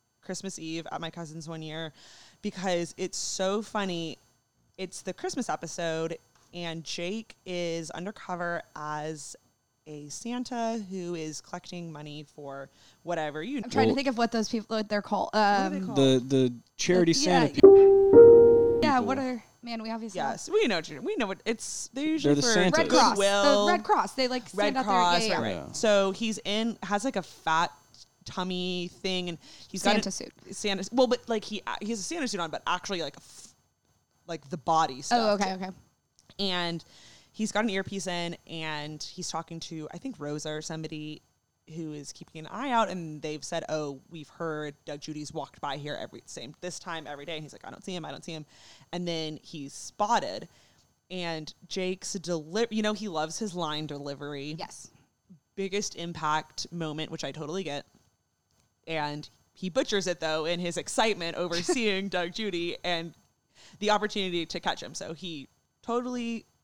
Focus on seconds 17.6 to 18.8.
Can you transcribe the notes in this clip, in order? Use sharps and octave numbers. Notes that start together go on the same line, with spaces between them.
G4
A#4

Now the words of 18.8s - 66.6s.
yeah. What are man? We obviously Yes, we know. We know what it's. They're usually the for Santas. Red Cross. Goodwill. The Red Cross. They like Red stand out Cross, there. Yeah, right, yeah. right. So he's in has like a fat tummy thing, and he's got Santa a- suit. Santa. Well, but like he he has a Santa suit on, but actually like a f- like the body stuff. Oh, okay, okay. And he's got an earpiece in, and he's talking to I think Rosa or somebody who is keeping an eye out, and they've said, "Oh, we've heard Doug Judy's walked by here every same this time every day." And he's like, "I don't see him. I don't see him," and then he's spotted. And Jake's deli- you know, he loves his line delivery Yes. biggest impact moment, which I totally get. And he butchers it though in his excitement over seeing Doug Judy and the opportunity to catch him. So he totally